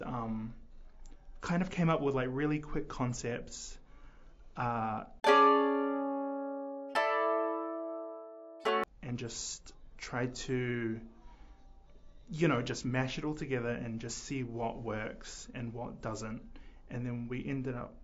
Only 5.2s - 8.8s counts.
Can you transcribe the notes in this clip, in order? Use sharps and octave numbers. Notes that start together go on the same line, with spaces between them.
C#4 G#4 D5 A5
E4 A4 D5
A3 C#4 F#4